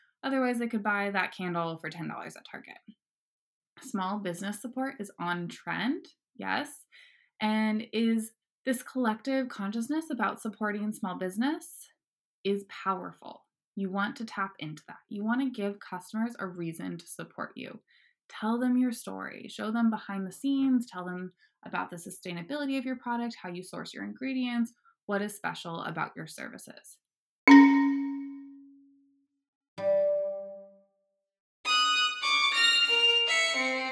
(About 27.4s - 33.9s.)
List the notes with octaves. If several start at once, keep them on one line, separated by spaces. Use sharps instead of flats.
C#4 A#5 A#6
G3
D#6 F#6
C#6 D6
F6 A#6
A#4 F7
E5 C#7
C4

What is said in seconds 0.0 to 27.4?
Otherwise, they could buy that candle for $10 at Target. Small business support is on trend, yes, and is this collective consciousness about supporting small business is powerful. You want to tap into that. You want to give customers a reason to support you. Tell them your story, show them behind the scenes, tell them about the sustainability of your product, how you source your ingredients, what is special about your services.